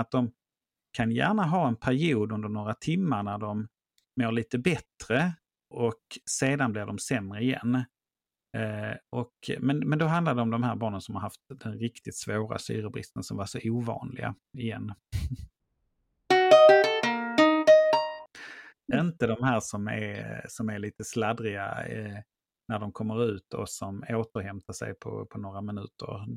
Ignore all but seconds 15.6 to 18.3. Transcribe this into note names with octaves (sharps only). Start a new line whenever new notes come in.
F#4
D#5
G4
A4
A#3
D#4
D#5
A#5